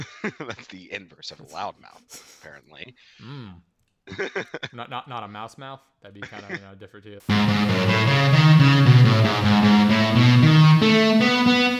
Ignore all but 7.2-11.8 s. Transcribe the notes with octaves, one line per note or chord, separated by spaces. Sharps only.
G#2
G#2
F#2
A2
C#3
D#3
C#3
B2
A2
G#2
G#2
G#2
A2
B2
D#3
A3
B3
B3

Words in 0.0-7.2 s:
That's the inverse of a loud mouth, apparently. Mm. not not not a mouse mouth. That'd be kind of you know different too.